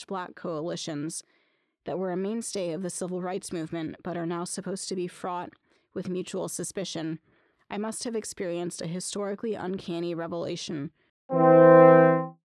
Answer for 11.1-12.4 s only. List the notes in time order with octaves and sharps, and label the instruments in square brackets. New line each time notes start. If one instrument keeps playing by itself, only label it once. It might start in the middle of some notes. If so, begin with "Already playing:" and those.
[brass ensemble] E3 C4